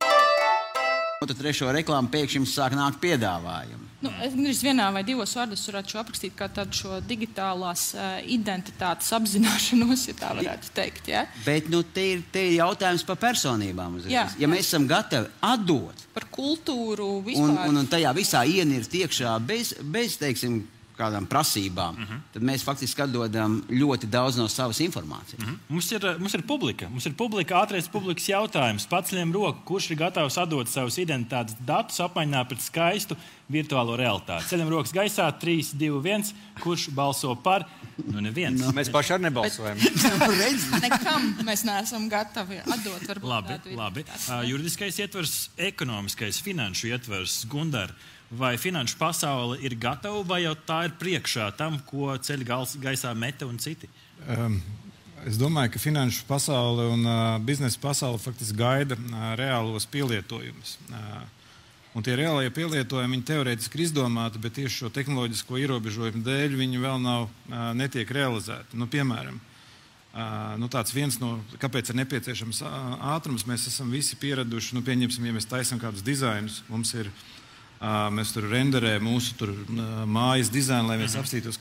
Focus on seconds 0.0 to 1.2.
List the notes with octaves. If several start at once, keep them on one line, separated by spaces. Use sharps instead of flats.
C4 E5
D5
E5
F#4 A4
C4 E5